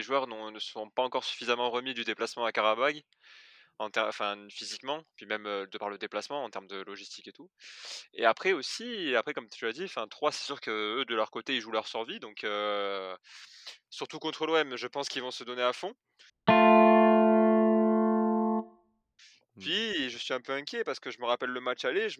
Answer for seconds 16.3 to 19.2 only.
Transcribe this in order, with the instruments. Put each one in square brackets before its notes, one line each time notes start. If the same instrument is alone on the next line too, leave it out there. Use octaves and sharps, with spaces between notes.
[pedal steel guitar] A3 F4